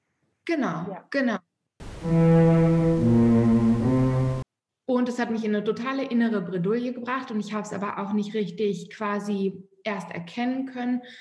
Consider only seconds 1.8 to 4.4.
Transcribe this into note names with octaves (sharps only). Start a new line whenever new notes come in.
E3
A#2
C3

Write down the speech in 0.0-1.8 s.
Genau, ja. genau.